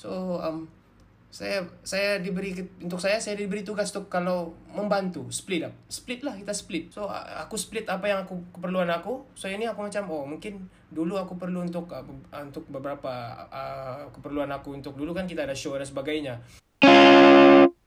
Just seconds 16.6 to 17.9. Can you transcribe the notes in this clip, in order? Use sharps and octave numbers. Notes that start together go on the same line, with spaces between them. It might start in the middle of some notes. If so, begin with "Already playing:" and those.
C#4 F4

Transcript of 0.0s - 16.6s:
So um saya saya diberi untuk saya saya diberi tugas untuk kalau membantu split up split lah kita split. So aku split apa yang aku keperluan aku. So ini aku macam oh mungkin dulu aku perlu untuk uh, untuk beberapa uh, keperluan aku untuk dulu kan kita ada show dan sebagainya.